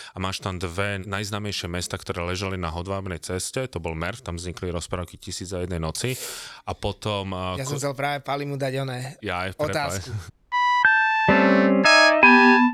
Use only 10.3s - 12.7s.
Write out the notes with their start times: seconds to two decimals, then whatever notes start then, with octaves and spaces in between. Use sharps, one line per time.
10.53 B5
10.85 A5 G6
11.29 G3 A3 C4 C#4
11.84 D#4 D5 E5 G#5
12.23 B3 G4 G#5 A5